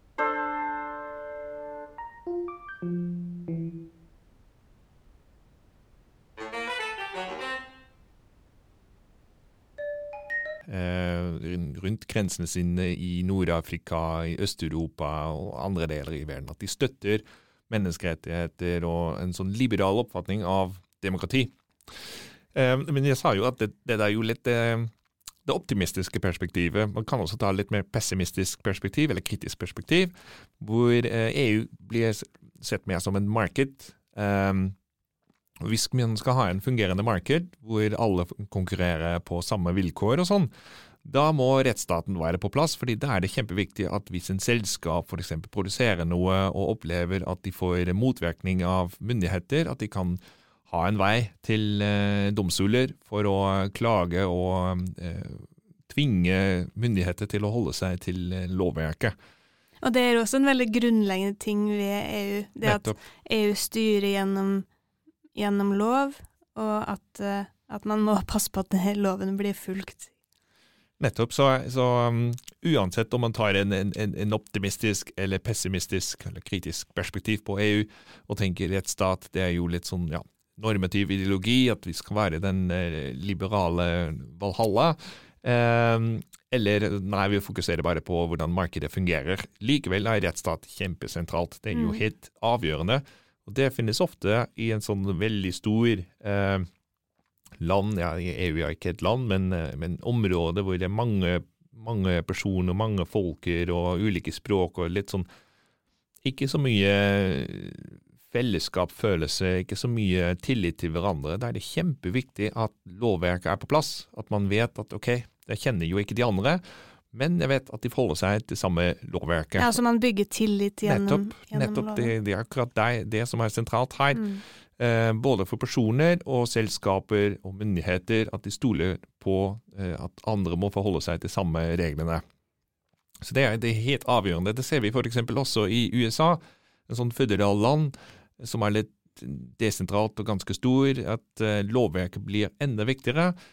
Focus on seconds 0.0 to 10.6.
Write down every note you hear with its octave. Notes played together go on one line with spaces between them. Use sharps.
D4 A4 C5
A#5
F4
D6
G6
F3
E3
A2
A#3
B4
A4
G4
F#3
D#2
C4
D5
G#5
A#6
D#5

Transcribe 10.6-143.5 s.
Eh, rundt grensene sine i Nord-Afrika, i Øst-Europa og andre deler i verden. At de støtter menneskerettigheter og en sånn liberal oppfatning av demokrati. Eh, men jeg sa jo at det, det er jo litt eh, det optimistiske perspektivet. Man kan også ta litt mer pessimistisk perspektiv, eller kritisk perspektiv, hvor eh, EU blir sett mer som en marked. Um, og Hvis man skal ha en fungerende marked hvor alle konkurrerer på samme vilkår og sånn, da må rettsstaten være på plass, fordi da er det kjempeviktig at hvis en selskap f.eks. produserer noe og opplever at de får motvirkning av myndigheter, at de kan ha en vei til eh, domstoler for å klage og eh, tvinge myndigheter til å holde seg til eh, lovverket. Og det er også en veldig grunnleggende ting ved EU. Det at EU styrer gjennom, gjennom lov, og at, eh, at man må passe på at loven blir fulgt. Nettopp. Så, så um, uansett om man tar en, en, en- optimistisk eller pessimistisk eller kritisk perspektiv på EU og tenker rettsstat, det er jo litt sånn ja, normativ ideologi, at vi skal være den eh, liberale Valhalla. Um, eller nei, vi fokuserer bare på hvordan markedet fungerer. Likevel er rettsstat kjempesentralt. Det er jo Mm. helt avgjørende. Og det finnes ofte i en sånn veldig stor eh, land, ja, EU er ikke et land, men, eh, men område hvor det er mange, mange personer, mange folker og ulike språk og litt sånn Ikke så mye fellesskap, følelse, ikke så mye tillit til hverandre. Da er det kjempeviktig at lovverket er på plass. At man vet at ok, jeg kjenner jo ikke de andre, men jeg vet at de forholder seg til samme lovverket. Ja, så man bygger tillit gjennom, nettopp. gjennom nettopp det, det er akkurat det, det som er sentralt her. Mm. Eh, både for personer og selskaper og myndigheter, at de stoler på eh, at andre må forholde seg til samme reglene. Så det er, det er helt avgjørende. Det ser vi f.eks. også i USA, en sånn føderal land som er litt desentralt og ganske stor, at eh, lovverket blir enda viktigere